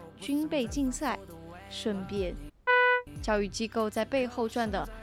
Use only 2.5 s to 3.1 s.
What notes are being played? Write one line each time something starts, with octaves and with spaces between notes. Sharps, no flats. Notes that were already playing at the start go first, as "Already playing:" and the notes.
B4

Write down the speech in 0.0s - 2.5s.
军备竞赛，顺便